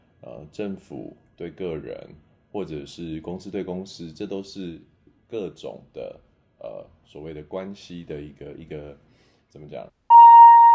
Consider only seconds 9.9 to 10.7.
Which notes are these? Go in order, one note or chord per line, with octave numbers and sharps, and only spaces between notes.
A#5